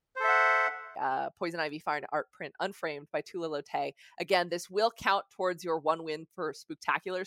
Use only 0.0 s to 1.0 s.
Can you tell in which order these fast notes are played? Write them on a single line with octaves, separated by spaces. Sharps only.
C5 A4 E5 F#5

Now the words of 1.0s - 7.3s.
uh, Poison Ivy fine art print unframed by Tula Lotay. Again, this will count towards your one win for Spooktacular.